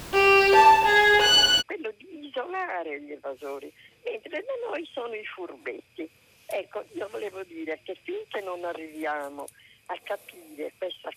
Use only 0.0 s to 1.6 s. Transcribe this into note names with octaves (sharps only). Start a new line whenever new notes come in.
G4
A5
G#4
F#6